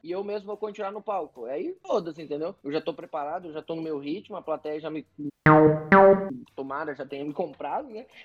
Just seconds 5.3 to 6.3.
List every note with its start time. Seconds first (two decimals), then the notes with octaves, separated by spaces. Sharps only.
5.46 D#3
5.92 G3